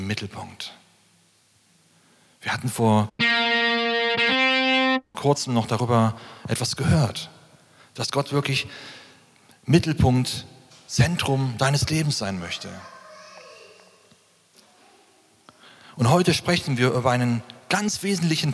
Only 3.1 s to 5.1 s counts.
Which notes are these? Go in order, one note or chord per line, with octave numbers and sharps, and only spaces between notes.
A#3
A#3
C4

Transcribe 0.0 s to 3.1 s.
Mittelpunkt. Wir hatten vor